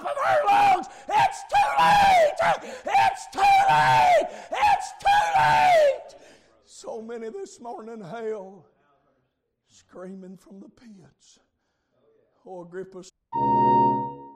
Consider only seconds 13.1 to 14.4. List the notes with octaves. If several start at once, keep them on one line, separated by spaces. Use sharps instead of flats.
C#2 B2 A#5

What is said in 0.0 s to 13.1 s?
of her lungs, It's too late! It's too late! It's too late! So many this morning in hell screaming from the pits. Oh, Agrippa's